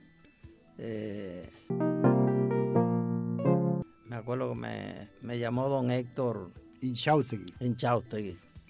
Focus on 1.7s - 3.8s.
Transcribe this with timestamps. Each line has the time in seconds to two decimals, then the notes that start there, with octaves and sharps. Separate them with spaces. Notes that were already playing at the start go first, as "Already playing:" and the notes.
Already playing: C3 F3 A#3 G4
1.80 D#4
2.04 C3 G3 A#3 F4
2.27 G4
2.51 A#4
2.75 A#2 F3 A#3
3.39 C#5
3.45 C#3 F3 G#3 C5